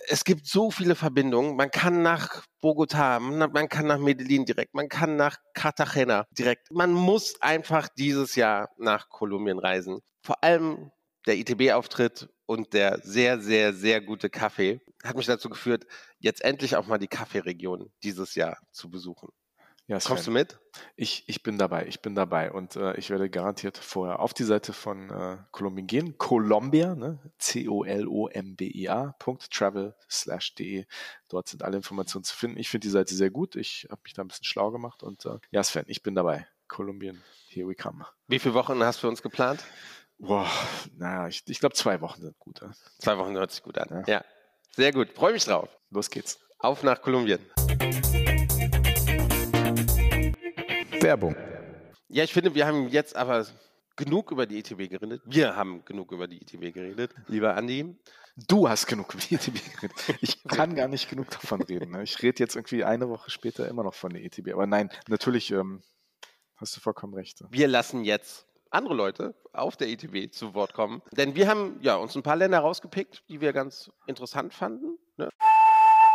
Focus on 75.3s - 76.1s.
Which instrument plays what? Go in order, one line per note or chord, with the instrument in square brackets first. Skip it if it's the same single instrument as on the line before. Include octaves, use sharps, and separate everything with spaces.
[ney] A5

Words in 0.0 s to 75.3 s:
Es gibt so viele Verbindungen. Man kann nach Bogota, man kann nach Medellin direkt, man kann nach Cartagena direkt. Man muss einfach dieses Jahr nach Kolumbien reisen. Vor allem der ITB-Auftritt und der sehr, sehr, sehr gute Kaffee hat mich dazu geführt, jetzt endlich auch mal die Kaffeeregion dieses Jahr zu besuchen. Ja, Sven, Kommst du mit? Ich, ich bin dabei, ich bin dabei und äh, ich werde garantiert vorher auf die Seite von äh, Kolumbien gehen. Colombia, ne? C-O-L-O-M-B-I-A, travel slash de. Dort sind alle Informationen zu finden. Ich finde die Seite sehr gut. Ich habe mich da ein bisschen schlau gemacht und äh, ja, Sven, ich bin dabei. Kolumbien, here we come. Wie viele Wochen hast du für uns geplant? Boah, naja, ich, ich glaube zwei Wochen sind gut. Ja? Zwei Wochen hört sich gut an. Ja. ja. Sehr gut. Freue mich drauf. Los geht's. Auf nach Kolumbien. Werbung. Ja, ich finde, wir haben jetzt aber genug über die ETB geredet. Wir haben genug über die ETB geredet, lieber Andi. Du hast genug über die ETB geredet. Ich kann gar nicht genug davon reden. Ne? Ich rede jetzt irgendwie eine Woche später immer noch von der ETB. Aber nein, natürlich ähm, hast du vollkommen recht. Wir lassen jetzt andere Leute auf der ETB zu Wort kommen. Denn wir haben ja uns ein paar Länder rausgepickt, die wir ganz interessant fanden ne,